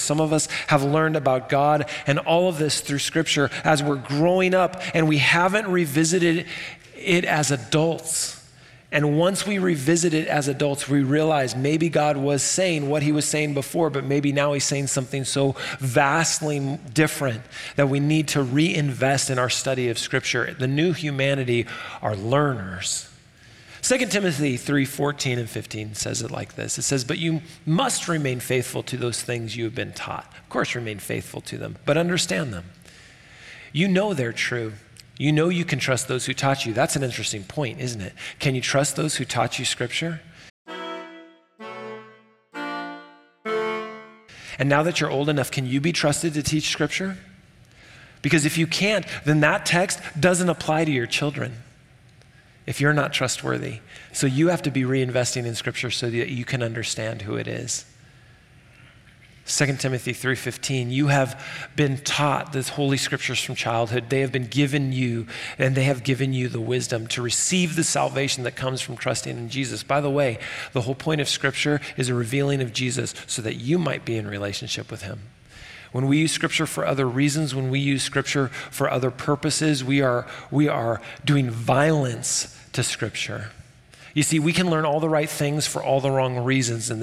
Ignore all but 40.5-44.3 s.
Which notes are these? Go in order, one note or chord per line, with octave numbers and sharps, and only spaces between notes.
F#3 B3 E4
B2 F#3 A3
F3 A#3 D4
D3 F3 A3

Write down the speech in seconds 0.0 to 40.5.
Some of us have learned about God and all of this through Scripture as we're growing up and we haven't revisited it as adults. And once we revisit it as adults, we realize maybe God was saying what he was saying before, but maybe now he's saying something so vastly different that we need to reinvest in our study of Scripture. The new humanity are learners. 2 Timothy 3:14 and 15 says it like this It says, But you must remain faithful to those things you have been taught. Of course, remain faithful to them, but understand them. You know they're true you know you can trust those who taught you. That's an interesting point, isn't it? Can you trust those who taught you Scripture?